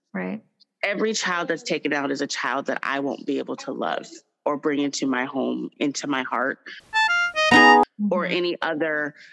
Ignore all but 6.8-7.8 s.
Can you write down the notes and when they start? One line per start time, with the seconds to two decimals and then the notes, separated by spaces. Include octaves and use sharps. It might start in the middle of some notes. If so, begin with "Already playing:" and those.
6.94 A5
7.09 F5
7.36 D#5
7.51 B3 D#4 G#4 A#5